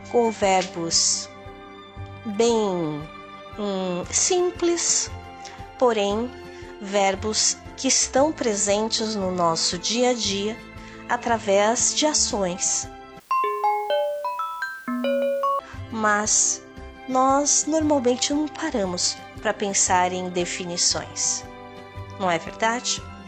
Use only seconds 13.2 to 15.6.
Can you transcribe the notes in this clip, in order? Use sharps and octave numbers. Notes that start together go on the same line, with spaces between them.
C6
G#4
G#5
D5
B5
E6
G6
B3
C#5
C#5
C#6